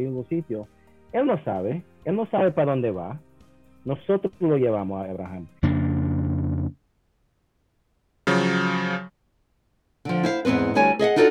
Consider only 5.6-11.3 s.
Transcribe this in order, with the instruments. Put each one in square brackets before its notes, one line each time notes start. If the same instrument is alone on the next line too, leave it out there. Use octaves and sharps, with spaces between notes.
[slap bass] F2 C#3 A#3 D4
[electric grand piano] C#3 F3 F#3
[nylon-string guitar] D3 F3
E4 C5 F5
E2 G#2 B3 C4 B4
D2 D3 G3 C#5 G#5
G#4 D#5 E5 F#5
D4 D#4 F4 F#4 A4 D5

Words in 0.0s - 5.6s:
a algún sitio, él no sabe, él no sabe para dónde va. Nosotros lo llevamos a Abraham.